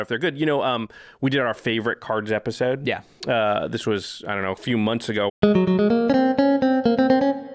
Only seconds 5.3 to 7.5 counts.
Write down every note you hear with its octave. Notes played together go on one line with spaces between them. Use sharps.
G#3
F#3
F#3
G#3
A#3
C#4
C4
C#4
C4
A#3
C4
C4
C#4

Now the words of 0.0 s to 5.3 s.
if they're good. You know, um, we did our favorite cards episode. Yeah. Uh, this was I don't know a few months ago